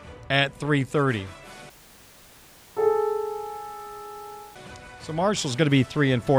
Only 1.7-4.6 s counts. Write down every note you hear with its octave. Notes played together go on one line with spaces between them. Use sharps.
G#4 A4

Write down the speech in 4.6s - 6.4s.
So Marshall's going to be 3 and 4.